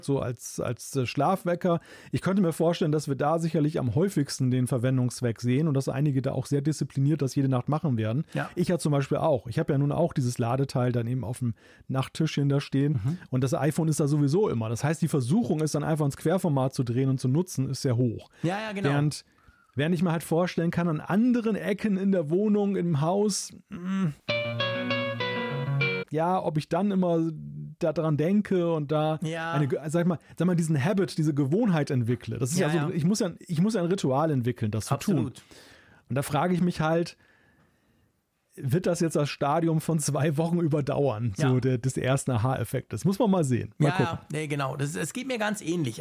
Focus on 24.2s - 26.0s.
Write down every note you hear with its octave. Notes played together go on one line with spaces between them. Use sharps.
A#2 D5
A#2
F#3 C#5
B3
A#2 C#5
A#2
F#3 B4
A#3
C#3
C#3
F#3 A#4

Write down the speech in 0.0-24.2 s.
so als, als äh, Schlafwecker. Ich könnte mir vorstellen, dass wir da sicherlich am häufigsten den Verwendungszweck sehen und dass einige da auch sehr diszipliniert das jede Nacht machen werden. Ja. Ich ja zum Beispiel auch. Ich habe ja nun auch dieses Ladeteil dann eben auf dem Nachttischchen da stehen mhm. und das iPhone ist da sowieso immer. Das heißt, die Versuchung ist dann einfach ins Querformat zu drehen und zu nutzen, ist sehr hoch. Ja, ja, genau. Während Während ich mir halt vorstellen kann, an anderen Ecken in der Wohnung, im Haus, hm,